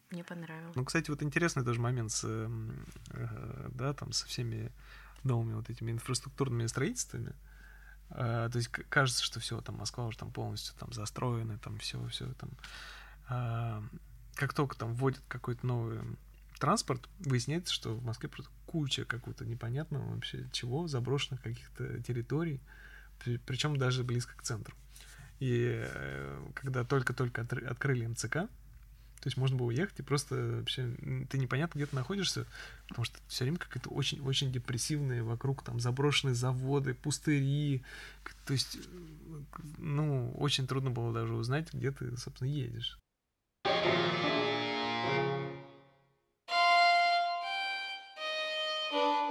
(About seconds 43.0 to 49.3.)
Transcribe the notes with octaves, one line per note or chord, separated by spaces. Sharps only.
F3 C#4 G4 C#5 D#5
G#1 A#2 F3 E5
D4 G#4 E5
C#3 F3
F5 C6
G5
D#5
D4 B4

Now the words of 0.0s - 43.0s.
Мне понравилось. Ну, кстати, вот интересный тоже момент с, эм, э, да, там, со всеми новыми вот этими инфраструктурными строительствами. Э, то есть кажется, что все, там Москва уже там полностью там застроена, там все, все там. Э, как только там вводят какой-то новый транспорт, выясняется, что в Москве просто куча какого-то непонятного вообще чего, заброшенных каких-то территорий, причем даже близко к центру. И когда только-только открыли МЦК, то есть можно было уехать и просто вообще ты непонятно где ты находишься, потому что все время какая-то очень-очень депрессивные вокруг там заброшенные заводы, пустыри. То есть, ну, очень трудно было даже узнать, где ты, собственно, едешь.